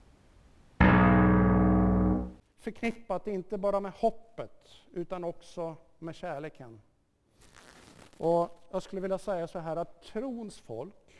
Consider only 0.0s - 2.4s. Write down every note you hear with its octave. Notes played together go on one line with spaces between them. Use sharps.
B1 G#2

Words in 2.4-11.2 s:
förknippat, inte bara med hoppet, utan också med kärleken. Och jag skulle vilja säga så här att trons folk